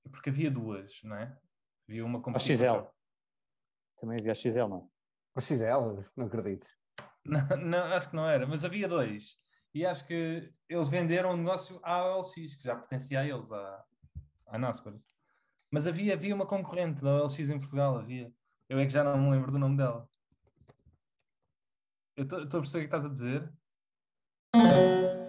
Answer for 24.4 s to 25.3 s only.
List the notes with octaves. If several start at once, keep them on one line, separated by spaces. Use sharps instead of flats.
A#3
A3
F3
C#3
F#3